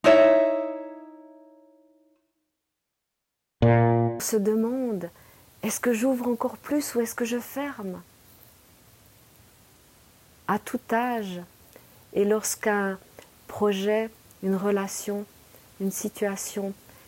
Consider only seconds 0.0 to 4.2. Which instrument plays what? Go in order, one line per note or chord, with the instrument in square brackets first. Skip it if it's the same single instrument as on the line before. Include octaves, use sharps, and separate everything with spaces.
[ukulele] D#4 E4 C#5 E5
[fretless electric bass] A#2